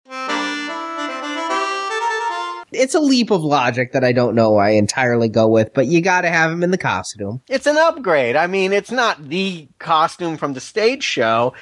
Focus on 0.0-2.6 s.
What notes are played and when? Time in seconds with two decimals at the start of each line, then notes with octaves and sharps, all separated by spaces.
0.08 C4
0.28 G3 A#3 D4
0.69 E4
0.98 D4
1.08 C4
1.22 D4
1.36 E4
1.49 C4 E4 G4
1.90 A4
2.00 A#4
2.10 A4
2.20 A#4
2.30 F4